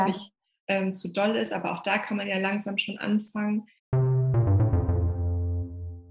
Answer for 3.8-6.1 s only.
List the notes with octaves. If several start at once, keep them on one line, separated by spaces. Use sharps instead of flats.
C3
A#2
G2
A2
F2
F2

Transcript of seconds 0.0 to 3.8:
es nicht ähm, zu doll ist. Aber auch da kann man ja langsam schon anfangen.